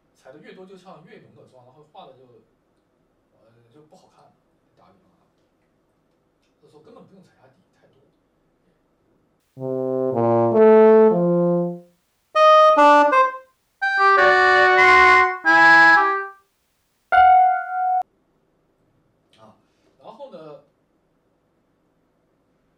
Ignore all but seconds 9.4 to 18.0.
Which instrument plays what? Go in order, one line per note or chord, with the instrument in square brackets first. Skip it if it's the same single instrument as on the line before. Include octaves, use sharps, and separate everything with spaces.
[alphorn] C3
A#2
A3
F3
[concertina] D#5
D4
C5
[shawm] G5
[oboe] G4
[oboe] F#4 [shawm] D5
[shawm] C6
[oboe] E4 [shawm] G#5
[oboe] G4
[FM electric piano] F5 F#5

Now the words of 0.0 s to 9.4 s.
踩的越多就像越浓的妆，然后化的就，呃，就不好看。打个比方啊，就说根本不用踩下底太多。